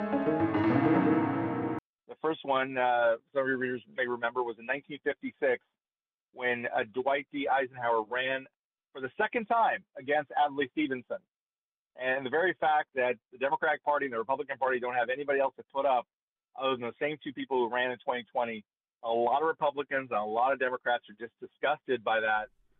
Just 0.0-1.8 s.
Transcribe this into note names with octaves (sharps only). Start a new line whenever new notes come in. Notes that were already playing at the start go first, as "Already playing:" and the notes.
Already playing: G#3 A3
C#4
D#3
A2
G#2
A2
B2
C#3
D#3
F#3
D#3